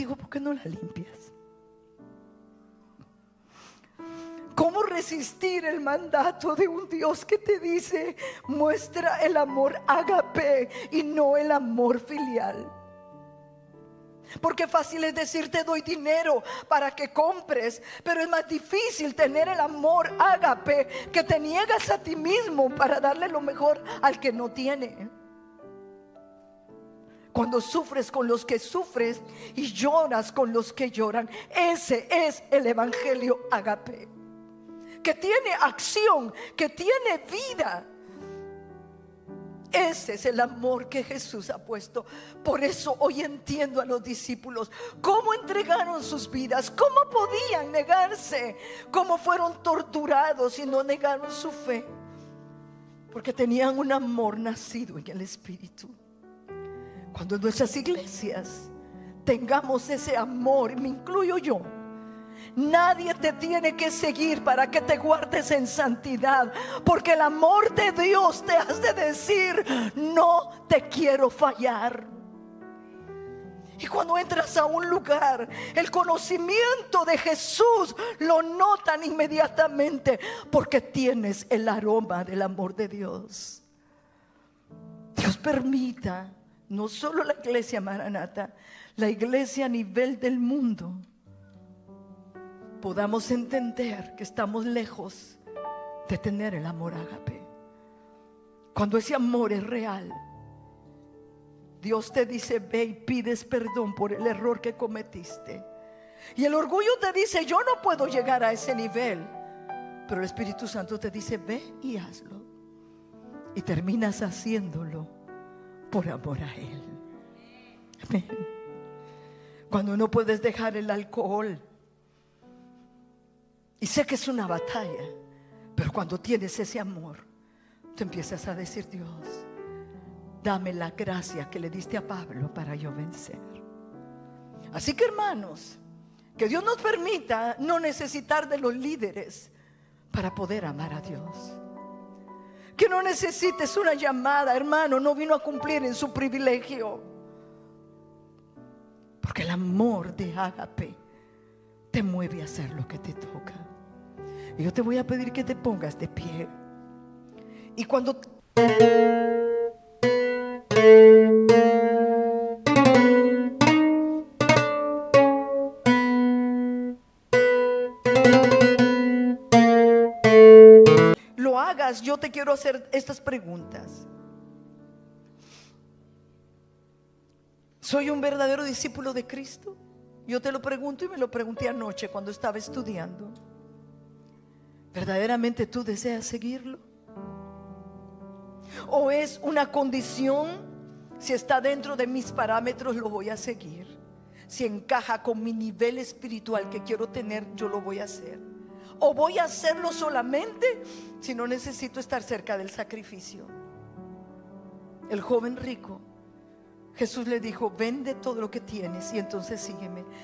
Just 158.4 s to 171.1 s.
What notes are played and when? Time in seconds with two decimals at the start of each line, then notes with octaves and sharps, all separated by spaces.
158.57 A#3
158.68 A3
158.80 A#3
160.03 B3
160.71 G#3
160.76 A3
161.49 A#3
162.66 D4
162.76 C#4
162.85 C4
162.94 B3
163.61 D4
163.67 D#4
164.41 D4
164.49 D#4
164.56 D4
165.14 C#4
165.86 B3
167.33 B3
168.06 B3
168.15 C4
168.24 B3
168.33 C4
168.43 B3
168.51 C4
168.61 B3
168.79 B3
169.52 A#3
170.24 A3
170.86 D#3
170.97 E3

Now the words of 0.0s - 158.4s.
dijo, ¿por qué no la limpias? ¿Cómo resistir el mandato de un Dios que te dice, muestra el amor agape y no el amor filial? Porque fácil es decir te doy dinero para que compres, pero es más difícil tener el amor agape que te niegas a ti mismo para darle lo mejor al que no tiene. Cuando sufres con los que sufres y lloras con los que lloran, ese es el evangelio agape que tiene acción, que tiene vida. Ese es el amor que Jesús ha puesto. Por eso hoy entiendo a los discípulos cómo entregaron sus vidas, cómo podían negarse, cómo fueron torturados y no negaron su fe. Porque tenían un amor nacido en el Espíritu. Cuando en nuestras iglesias tengamos ese amor, me incluyo yo, Nadie te tiene que seguir para que te guardes en santidad. Porque el amor de Dios te hace decir, no te quiero fallar. Y cuando entras a un lugar, el conocimiento de Jesús lo notan inmediatamente porque tienes el aroma del amor de Dios. Dios permita, no solo la iglesia Maranata, la iglesia a nivel del mundo podamos entender que estamos lejos de tener el amor ágape. Cuando ese amor es real, Dios te dice, ve y pides perdón por el error que cometiste. Y el orgullo te dice, yo no puedo llegar a ese nivel. Pero el Espíritu Santo te dice, ve y hazlo. Y terminas haciéndolo por amor a Él. Cuando no puedes dejar el alcohol, y sé que es una batalla, pero cuando tienes ese amor, te empiezas a decir, Dios, dame la gracia que le diste a Pablo para yo vencer. Así que hermanos, que Dios nos permita no necesitar de los líderes para poder amar a Dios. Que no necesites una llamada, hermano, no vino a cumplir en su privilegio. Porque el amor de Ágape te mueve a hacer lo que te toca. Y yo te voy a pedir que te pongas de pie. Y cuando